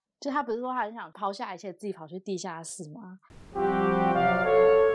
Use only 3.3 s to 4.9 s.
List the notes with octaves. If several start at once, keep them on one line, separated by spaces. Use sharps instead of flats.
F3 G3 C4 F#4 G4
C3 F#3 D5 F5
A4 C#5